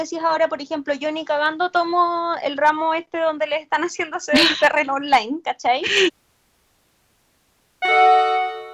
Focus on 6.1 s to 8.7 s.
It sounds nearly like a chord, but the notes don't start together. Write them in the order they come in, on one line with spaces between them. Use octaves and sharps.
F#5 F#4 A4 D#5